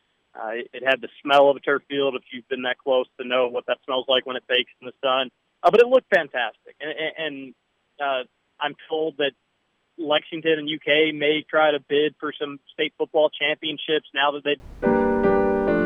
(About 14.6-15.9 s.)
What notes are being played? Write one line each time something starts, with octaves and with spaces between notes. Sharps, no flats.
G3 A#3 D4 G4 B4
G3 A#3 D4 G4 B4
F3 A3 D4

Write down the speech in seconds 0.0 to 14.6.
Uh, it, had the smell of a turf field if you've been that close to know what that smells like when it bakes in the sun. Uh, but it looked fantastic. And, and, uh, I'm told that Lexington and UK may try to bid for some state football championships now that they've